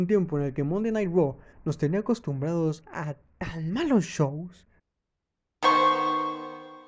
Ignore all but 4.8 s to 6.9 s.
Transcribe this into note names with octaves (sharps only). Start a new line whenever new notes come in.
D#3 B3 C5 C#6